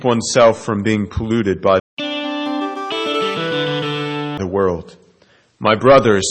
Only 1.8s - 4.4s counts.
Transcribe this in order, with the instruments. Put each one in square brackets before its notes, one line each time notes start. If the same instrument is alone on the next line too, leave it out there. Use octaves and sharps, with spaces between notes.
[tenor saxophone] C4 [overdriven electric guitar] D4
[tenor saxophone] C4
C4
G4
G4
[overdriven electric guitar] E4 [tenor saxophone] A4
[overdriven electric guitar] D4
[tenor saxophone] A4
[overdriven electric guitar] G3
[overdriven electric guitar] E3 [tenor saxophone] B4
[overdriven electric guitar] D3
D3
[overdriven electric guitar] D3 [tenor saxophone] A4